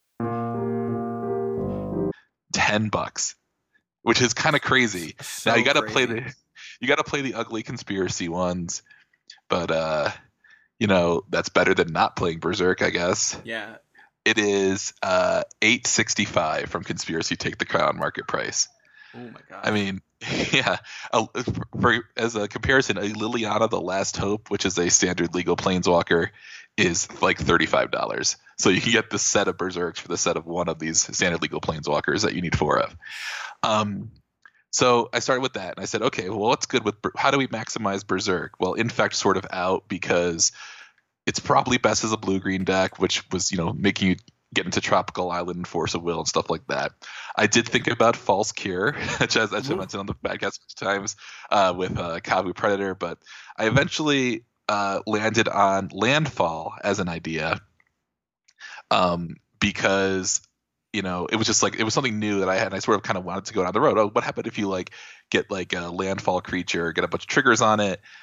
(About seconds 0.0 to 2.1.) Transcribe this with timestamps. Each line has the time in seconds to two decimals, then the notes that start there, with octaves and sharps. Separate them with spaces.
0.20 A#2
0.54 A#3 G4
0.88 A#2
1.23 A#3 G4
1.57 G1
1.92 F3 D#4 G4